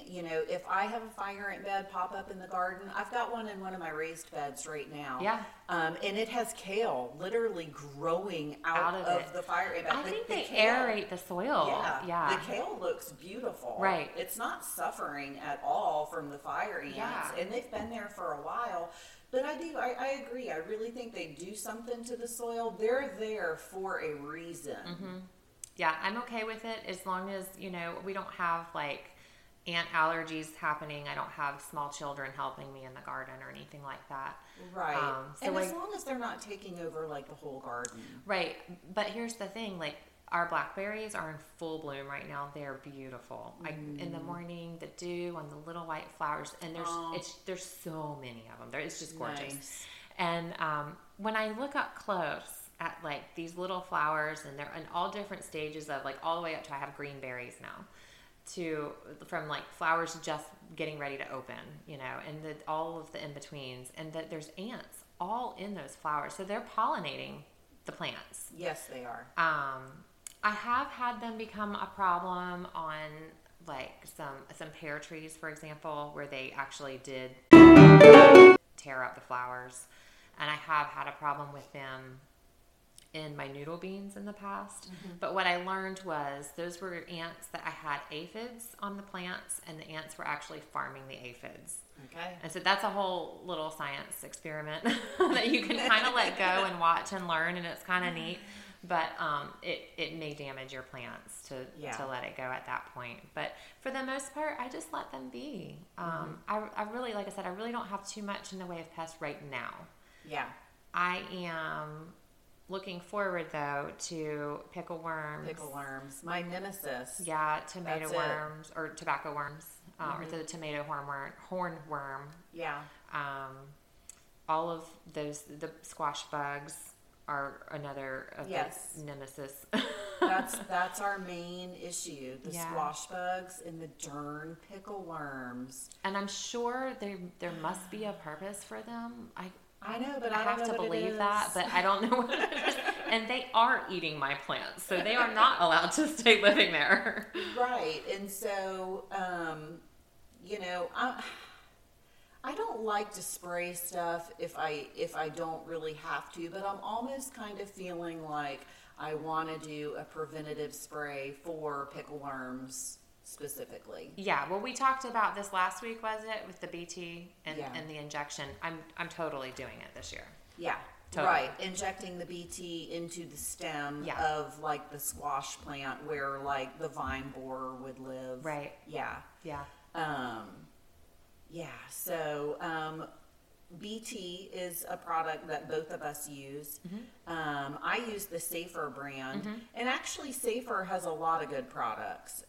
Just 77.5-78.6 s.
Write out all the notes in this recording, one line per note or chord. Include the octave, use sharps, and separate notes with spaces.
D2 E4
D#3 G3 D4
A4 D5
C#4 D4 A#4 C#5 G5
F#4